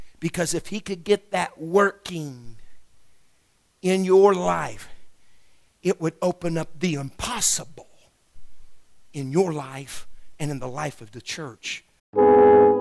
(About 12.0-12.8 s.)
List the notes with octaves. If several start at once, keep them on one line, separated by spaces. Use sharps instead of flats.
G#2 B3 C4 G#4 B4